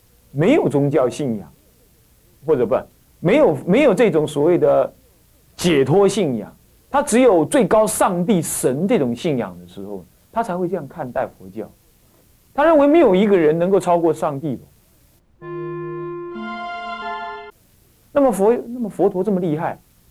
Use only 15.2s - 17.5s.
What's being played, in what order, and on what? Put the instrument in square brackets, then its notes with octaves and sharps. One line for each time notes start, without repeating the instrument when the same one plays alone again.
[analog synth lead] D#3 [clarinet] F4
[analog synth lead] A3 [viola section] F5 C6
[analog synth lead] G#4 [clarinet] A5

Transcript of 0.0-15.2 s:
没有宗教信仰，或者不没有没有这种所谓的解脱信仰，他只有最高上帝神这种信仰的时候，他才会这样看待佛教。他认为没有一个人能够超过上帝。